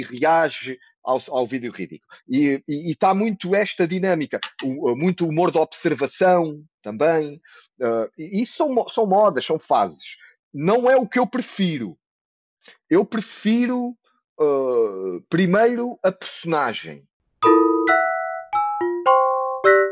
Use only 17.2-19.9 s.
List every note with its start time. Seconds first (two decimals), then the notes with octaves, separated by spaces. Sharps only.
17.43 E4 F4 A4 A#4 B5 D#6
17.87 E5 F#5 E6 F#6 B6
18.53 G#5 E6
18.81 F4
19.06 C5 G5 C6 C#6
19.64 G4 D5 E6 F#6 A#6 B6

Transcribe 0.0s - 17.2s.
reage ao, ao vídeo ridículo. E está muito esta dinâmica, o, muito humor de observação também. Uh, e isso são, são modas, são fases. Não é o que eu prefiro. Eu prefiro uh, primeiro a personagem.